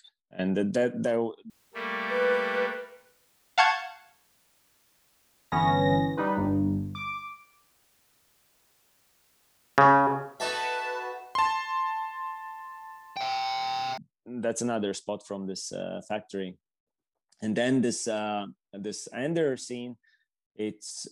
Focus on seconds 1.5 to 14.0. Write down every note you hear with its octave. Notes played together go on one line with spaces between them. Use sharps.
G3 A3 A#3
B4
F5 F#5 A5 C#6 G6 G#6
G1 E3 B3 C#4 A#6
G3 D#4 B4
G1 G2
D6
C#3
D#4 F#4 A4 B4 E5 A5
A5 C6
E5 G5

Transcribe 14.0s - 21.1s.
that's another spot from this uh, factory. And then this uh, this ender scene it's